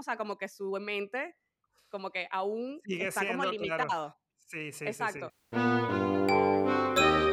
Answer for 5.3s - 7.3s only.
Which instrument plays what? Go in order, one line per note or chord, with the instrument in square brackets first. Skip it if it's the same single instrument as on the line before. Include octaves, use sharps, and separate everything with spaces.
[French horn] A#2 [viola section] B3
[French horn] G2 [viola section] F4
[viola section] D3 [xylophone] G5
[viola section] C4 F#4
[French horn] D#2 [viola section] G4 D#5 G5 [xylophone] C#5 E6 D#7